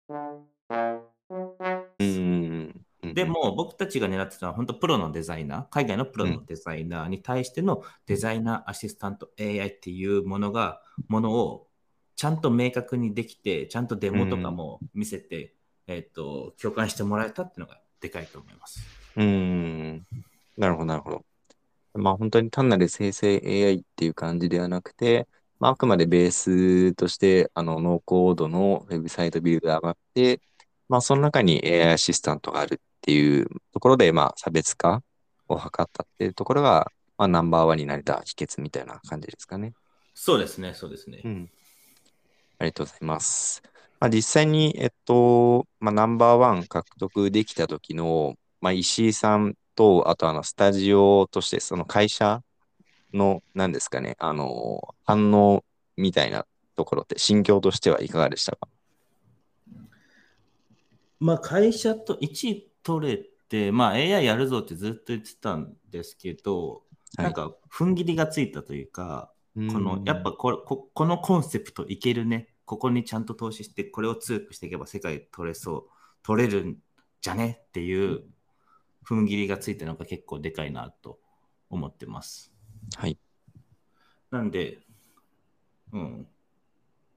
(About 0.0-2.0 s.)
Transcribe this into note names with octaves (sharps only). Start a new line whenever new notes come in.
D3
A#2
F#3
F#3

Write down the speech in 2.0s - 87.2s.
うん。で、も僕たちが狙ってたのは本当プロのデザイナー、海外のプロのデザイナーに対してのデザイナーアシスタント AI っていうものが、ものを ちゃんと明確にできて、ちゃんとデモとかも見せて、えっ、と、共感してもらえたっていうのがでかいと思います。うん。なるほど、なるほど。まあ本当に単なる生成 AI っていう感じではなくて、まあ、あくまでベースとして、あの、ノーコードのウェブサイトビルダーがあって、まあ、その中に AI アシスタントがあるっていうところで、まあ、差別化 を図ったっていうところが、まあ、ナンバーワンになれた秘訣みたいな感じですかね。そうですね、そうですね。うん。ありがとうございます。まあ、実際に、えっと、まあ、ナンバーワン獲得できた時の、まあ、石井さんと、あと、あの、スタジオとして、その会社の、何ですかね、あの、反応みたいなところって、心境としてはいかがでしたか？まあ、会社と1位取れて、まあ、AI やるぞってずっと言ってたんですけど、はいなんか、踏ん切りがついたというか、このやっぱこれここのコンセプトいけるね、ここにちゃんと投資して、これを強くしていけば世界取れそう、取れるんじゃねっていう踏ん切りがついたのが結構でかいなと思ってます。はい。なんで、うん。